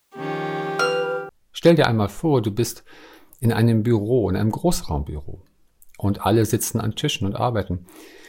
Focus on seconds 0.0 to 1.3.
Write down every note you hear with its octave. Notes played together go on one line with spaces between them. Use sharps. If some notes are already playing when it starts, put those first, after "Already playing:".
D#3 F3 C#4 G4
B4 F6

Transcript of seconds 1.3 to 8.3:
Stell dir einmal vor, du bist in einem Büro, in einem Großraumbüro und alle sitzen an Tischen und arbeiten.